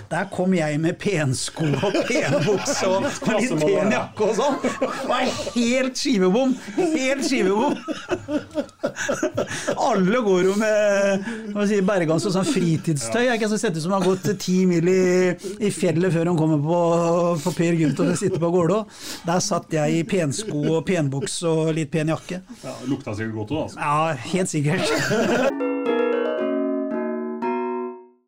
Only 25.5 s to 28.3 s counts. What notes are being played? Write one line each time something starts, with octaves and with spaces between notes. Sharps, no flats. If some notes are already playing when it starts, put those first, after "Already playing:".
Already playing: C#4 E4 G#4
B4
B3 D#4 G#4 A#4
B4
C#5
D#5
A#3 C#4 F#4 D#5
A#3 D#4 F#4
B3 F#4 A#5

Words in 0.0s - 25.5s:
Der kom jeg med pensko og penbukse og, og litt pen jakke og sånn. Det var helt skivebom! Helt skivebom! Alle går jo med si, bergans og sånn fritidstøy. Jeg kan sett ut som de har gått ti mil i, i fjellet før de kommer på, på Per Gynt og sitter på Gålå. Der satt jeg i pensko og penbukse og litt pen jakke. Ja, lukta sikkert godt òg, altså. Ja, helt sikkert.